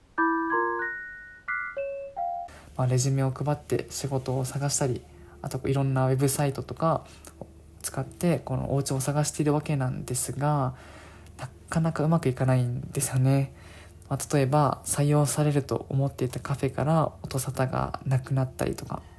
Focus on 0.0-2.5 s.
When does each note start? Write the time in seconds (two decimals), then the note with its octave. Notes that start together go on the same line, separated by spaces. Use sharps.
0.18 E4 B5 D6 G6 A6
0.50 F4 A#4 A#5 C6 D6 G#6
0.79 F#6 A#6
1.48 D6 F6 F#6 B6 C7
1.77 C#5 E7
2.17 F5 G5